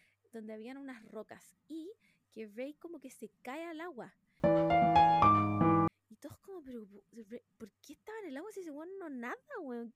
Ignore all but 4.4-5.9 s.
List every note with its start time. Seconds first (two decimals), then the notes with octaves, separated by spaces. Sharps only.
4.44 E3 D5
4.70 F5
4.82 E3
4.96 G#5
5.22 G#2 D6
5.61 E3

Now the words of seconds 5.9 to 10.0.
Y todos como, pero ¿por qué estaba en el agua si ese weón no nada, weón?